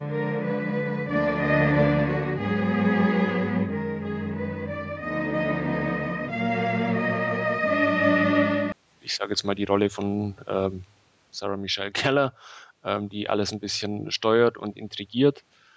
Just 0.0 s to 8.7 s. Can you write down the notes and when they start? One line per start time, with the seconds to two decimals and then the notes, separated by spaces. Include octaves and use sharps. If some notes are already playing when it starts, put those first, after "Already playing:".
Already playing: D3 F3 G#3
0.11 A#4
0.44 B4
1.09 D2 D3 F3 A#3 D4 D5
1.41 D#5
1.74 D5
2.07 F#4
2.39 G#2 F#3 B3 G#4
3.70 F#2 D#3 G#3 A#4
4.02 G#4
4.34 B4
4.68 D5
5.00 D2 D3 F3 B3 D#4 D#5
5.33 D#5
5.66 D#5
6.30 A#2 F#3 A#3 F5
6.95 D#5
7.61 G#2 F#3 D4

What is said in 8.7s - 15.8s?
ich sage jetzt mal die Rolle von ähm, Sarah Michelle Keller, ähm, die alles ein bisschen steuert und intrigiert.